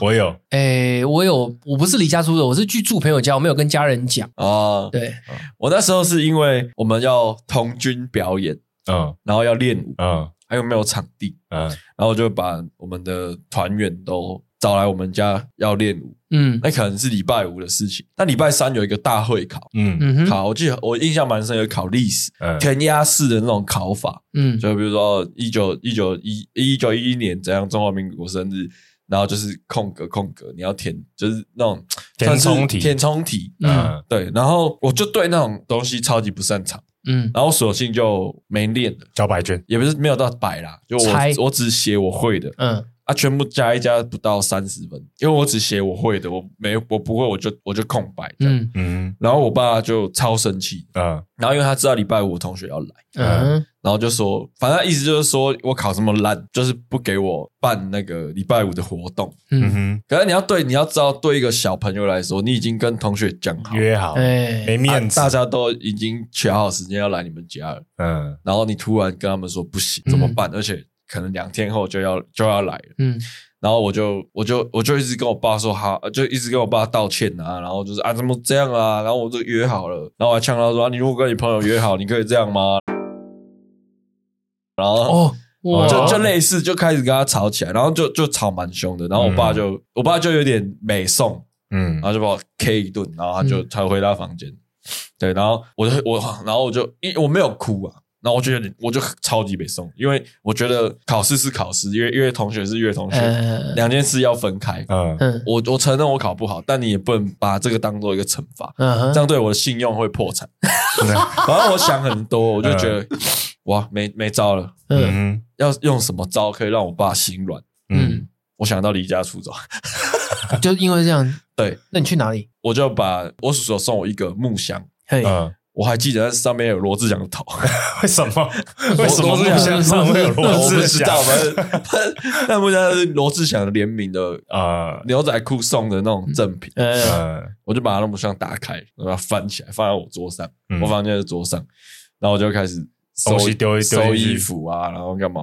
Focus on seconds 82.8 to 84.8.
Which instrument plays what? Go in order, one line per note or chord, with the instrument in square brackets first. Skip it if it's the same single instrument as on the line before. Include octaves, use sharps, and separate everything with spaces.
[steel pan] G3 B3 D#4 F4 A4 G5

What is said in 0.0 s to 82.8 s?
我有。哎，我有，我不是离家出走，我是去住朋友家，我没有跟家人讲。哦，对，我那时候是因为我们要童军表演，嗯，然后要练舞，嗯，还有没有场地，嗯，然后就把我们的团员都。找来我们家要练舞，嗯，那可能是礼拜五的事情。那礼拜三有一个大会考，嗯，考我记得我印象蛮深，有考历史，填鸭式的那种考法，嗯，就比如说一九一九一一九一一年怎样中华民国生日，然后就是空格空格，你要填就是那种填充题，填充题，嗯，对。然后我就对那种东西超级不擅长，嗯，然后索性就没练了，交白卷也不是没有到白啦，就我我只写我会的，嗯。啊，全部加一加不到三十分，因为我只写我会的，我没我不会，我就我就空白这样。嗯嗯。然后我爸就超生气，嗯。然后因为他知道礼拜五我同学要来，嗯。然后就说，反正意思就是说我考这么烂，就是不给我办那个礼拜五的活动。嗯哼。可是你要对，你要知道，对一个小朋友来说，你已经跟同学讲好约好，没面子，大家都已经选好时间要来你们家了。嗯。然后你突然跟他们说不行，怎么办？而且。可能两天后就要就要来了，嗯，然后我就我就我就一直跟我爸说好，就一直跟我爸道歉啊，然后就是啊怎么这样啊，然后我就约好了，然后我还呛他说，啊，你如果跟你朋友约好，你可以这样吗？